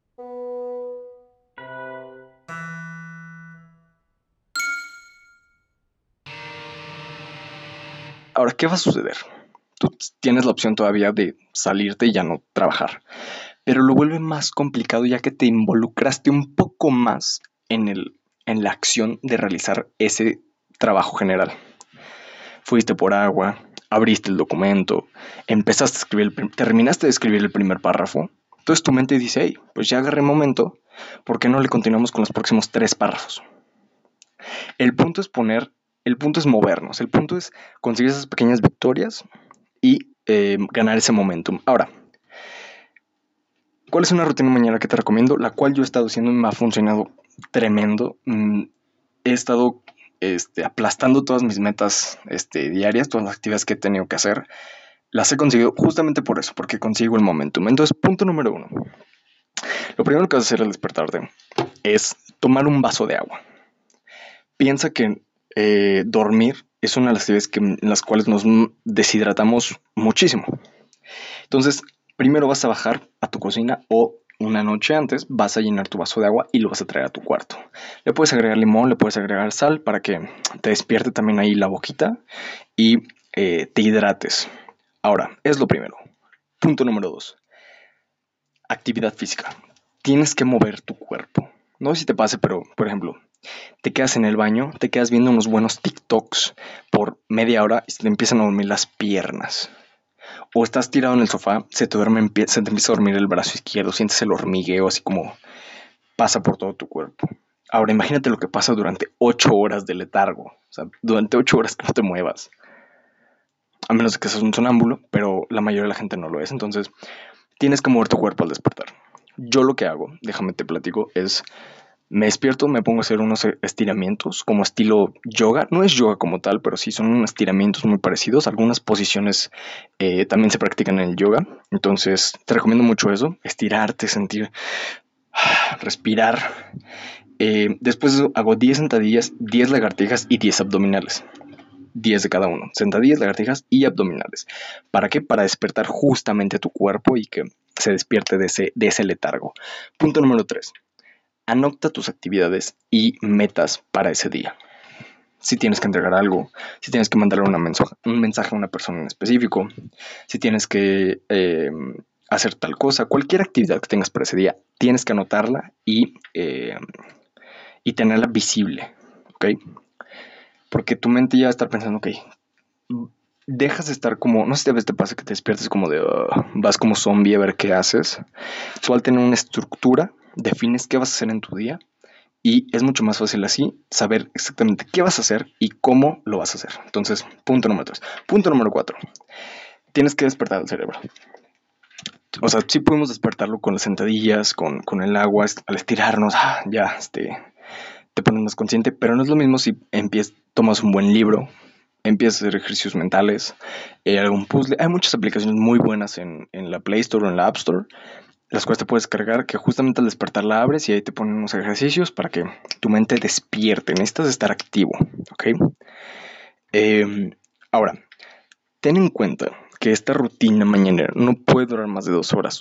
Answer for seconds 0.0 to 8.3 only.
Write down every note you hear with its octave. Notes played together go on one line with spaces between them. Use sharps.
B3
C3 B4
E3
F6 C#7
D3 D#3